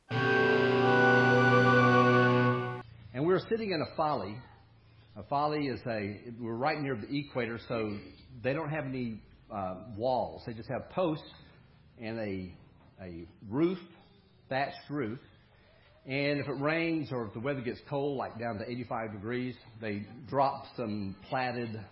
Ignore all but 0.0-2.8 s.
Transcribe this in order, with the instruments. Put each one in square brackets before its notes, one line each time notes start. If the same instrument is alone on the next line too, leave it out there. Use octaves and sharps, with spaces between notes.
[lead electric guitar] B2 C#4 [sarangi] G4 [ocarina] A4 [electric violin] G6
[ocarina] B4 [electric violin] D6 F#6
[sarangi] F#4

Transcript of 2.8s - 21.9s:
And we were sitting in a fale. Fale is a, we're right near the equator, so they don't have any uh, walls. They just have posts and a, a roof, thatched roof. And if it rains or if the weather gets cold, like down to 85 degrees, they drop some platted